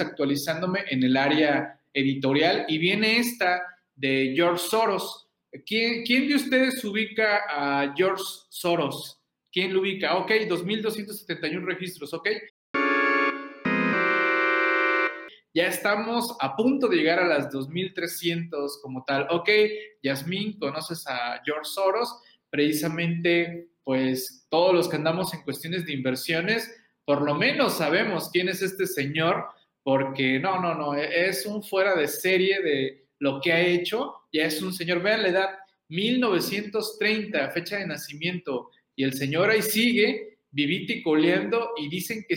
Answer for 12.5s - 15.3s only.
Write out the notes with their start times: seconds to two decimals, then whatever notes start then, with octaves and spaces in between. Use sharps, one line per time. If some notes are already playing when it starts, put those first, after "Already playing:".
12.74 C#4 D4 F4 G#4 A4 C#5
13.65 F3 G#3 B3 C4 A#4 D#5
13.93 E4 F#4 G4 A#4 C5 D5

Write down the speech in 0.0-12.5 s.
actualizándome en el área editorial y viene esta de George Soros. ¿Quién, quién de ustedes ubica a George Soros? ¿Quién lo ubica? Ok, 2.271 registros, ok.